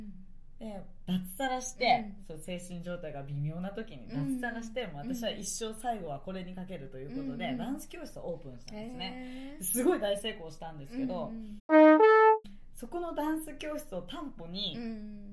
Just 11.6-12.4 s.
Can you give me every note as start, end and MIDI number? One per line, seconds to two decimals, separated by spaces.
11.70 11.94 63
11.99 12.31 69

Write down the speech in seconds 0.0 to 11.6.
で脱サラして、そう精神状態が微妙な時に脱サラして、も私は一生最後はこれにかけるということで、ダンス教室をオープンしたんですね、すごい大成功したんですけど、